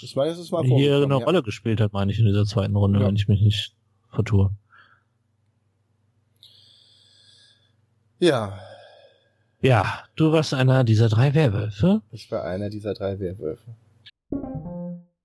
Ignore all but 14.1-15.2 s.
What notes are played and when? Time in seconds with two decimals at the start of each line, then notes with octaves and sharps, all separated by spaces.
14.32 C#4
14.43 C4
14.54 D#3
14.65 F3